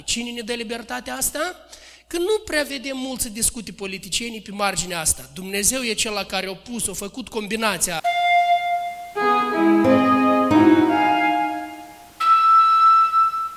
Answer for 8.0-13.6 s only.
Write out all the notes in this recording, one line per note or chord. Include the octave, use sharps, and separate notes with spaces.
F5
B3 G#4
G#3 E4
C4 G#4 D#5
D#4 E4 F#4
F5 G#5
E6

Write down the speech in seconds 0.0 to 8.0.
Cine ne dă libertatea asta? Că nu prea vedem mult să discute politicienii pe marginea asta. Dumnezeu e cel la care au pus, au făcut combinația